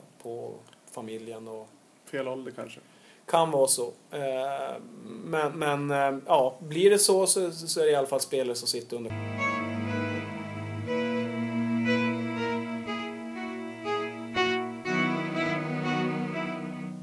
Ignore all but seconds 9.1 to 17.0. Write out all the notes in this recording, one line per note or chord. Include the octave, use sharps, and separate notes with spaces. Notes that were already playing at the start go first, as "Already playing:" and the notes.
Already playing: G#2 D#3 A#3 E4
C#5
B4
A#2 A#3 E4 B4
B4
A#4
A#2 A#3 E4 G#4
F#4
G#4
F#4
D#3 F#3 B3 E4 F#4
E4
F#4
E4